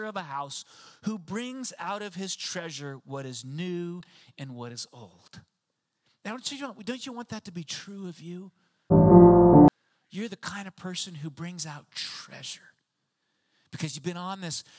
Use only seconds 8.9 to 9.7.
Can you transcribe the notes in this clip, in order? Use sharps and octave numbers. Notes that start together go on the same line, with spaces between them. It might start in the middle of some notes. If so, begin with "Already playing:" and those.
Already playing: A1 G2
F3
D3